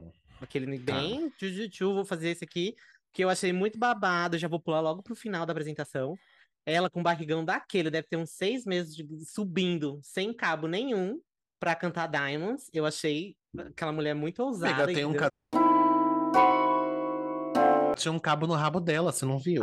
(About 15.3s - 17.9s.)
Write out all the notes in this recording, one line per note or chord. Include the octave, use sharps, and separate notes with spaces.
D#3 C4 E4
F#4 C5 B5 C#6
D3 C4 F4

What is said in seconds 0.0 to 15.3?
Hum. Aquele bem, tchu, tchu, tchu, vou fazer esse aqui, que eu achei muito babado, já vou pular logo pro final da apresentação. Ela com o barrigão daquele, deve ter uns seis meses de- subindo, sem cabo nenhum, pra cantar Diamonds. Eu achei aquela mulher muito ousada. Amiga, tem um, entendeu?